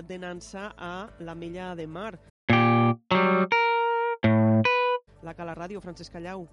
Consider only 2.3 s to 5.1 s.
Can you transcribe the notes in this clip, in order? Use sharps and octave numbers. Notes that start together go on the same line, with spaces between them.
A#2 G4
F#3 G3
A#4
A2
B4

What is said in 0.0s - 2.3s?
de Nansa a la Mella de Mar.